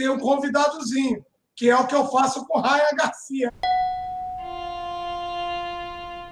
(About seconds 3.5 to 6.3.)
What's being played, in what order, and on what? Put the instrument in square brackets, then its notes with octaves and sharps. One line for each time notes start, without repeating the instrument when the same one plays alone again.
[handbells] F#5
[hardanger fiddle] F4